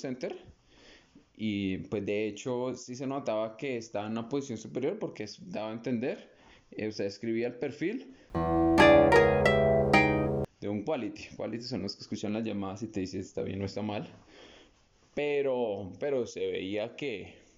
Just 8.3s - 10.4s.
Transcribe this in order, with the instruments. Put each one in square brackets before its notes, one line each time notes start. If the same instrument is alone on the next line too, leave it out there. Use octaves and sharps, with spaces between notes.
[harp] E2
[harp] C#2 [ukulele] D4 G#4 D5
[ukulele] G#4 A#4
[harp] G4 [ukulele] E5
[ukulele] D#4 G#4 G5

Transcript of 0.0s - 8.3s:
center y pues de hecho sí se notaba que estaba en una posición superior porque daba a entender, eh, o sea, escribía el perfil